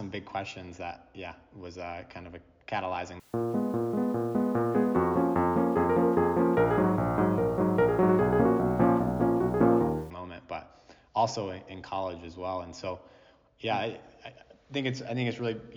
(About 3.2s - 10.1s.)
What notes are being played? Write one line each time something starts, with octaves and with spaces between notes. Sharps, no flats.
A#2
G#3 B3
A#2
G#3 B3
A#2
G#3 B3
A#2 A#4
G#3 B3 G#4
F2 F#4
F3 A#3 C#4
F2
F3 A#3 C#4
F2 G#4
A#4
F3 A#3 C#4
A#4
F2 G#4
F3 A#3 C#4
A#1 A#4
G#4
G#2 F#3
F#4
A#1
G#2 F#3
A#1 A#4
G#2 F#3
A#1 A#4
G#4
G#2 F#3 F#4
F#4
B1 G#4
G#4
A#2 F3 A#3 C#4
F#4
B1
A#2 F3 A#3 C#4
B1
A#2 F3 A#3 C#4
B1 F#4
G#4
A#2 F3 A#3 C#4
A#4
D#2 A#4